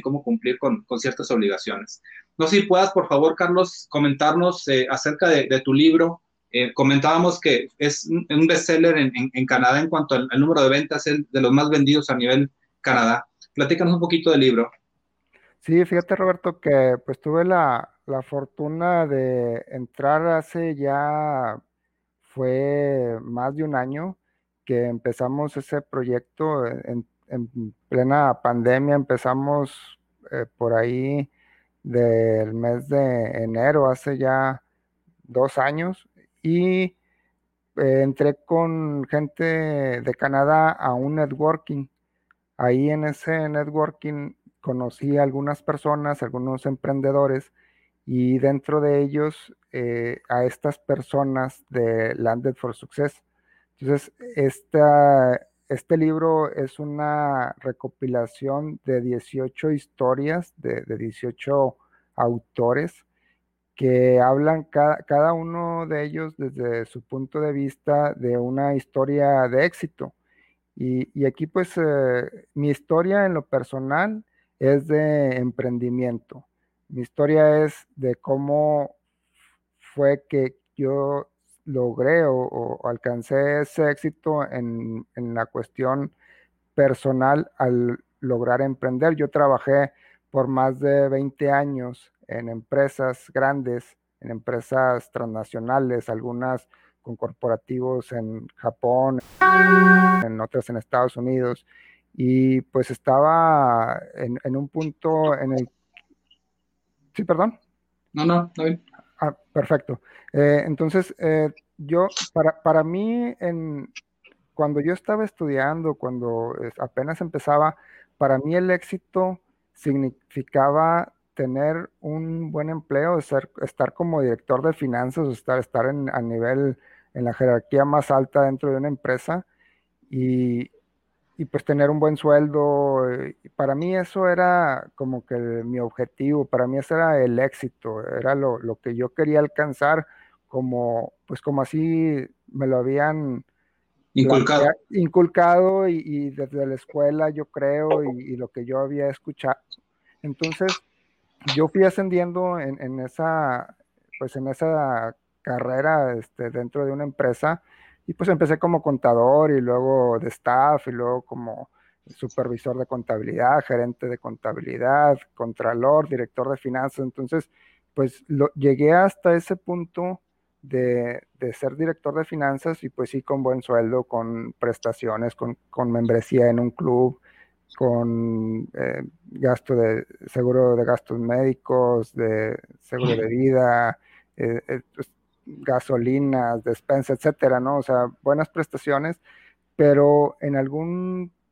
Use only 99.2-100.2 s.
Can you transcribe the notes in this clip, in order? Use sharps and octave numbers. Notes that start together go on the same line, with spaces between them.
F#3 F#4 G4 G6